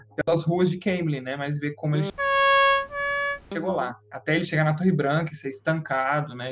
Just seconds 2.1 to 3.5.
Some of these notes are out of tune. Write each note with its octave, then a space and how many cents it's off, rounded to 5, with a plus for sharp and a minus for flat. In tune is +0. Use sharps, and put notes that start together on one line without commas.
C#5 -10
C#5 +40